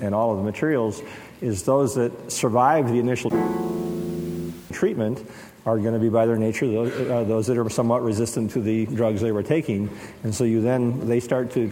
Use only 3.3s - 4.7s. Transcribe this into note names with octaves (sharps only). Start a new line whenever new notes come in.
E2 F3 F#3 A3 E4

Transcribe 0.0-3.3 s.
and all of the materials, is those that survive the initial